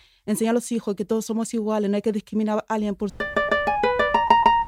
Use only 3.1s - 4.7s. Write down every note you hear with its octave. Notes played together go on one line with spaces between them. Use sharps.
D5
D5
D5
G#5
B4
D5
A#5
A#5
A#5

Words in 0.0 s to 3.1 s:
enseñan a los hijos que todos somos iguales, no hay que discriminar a alguien por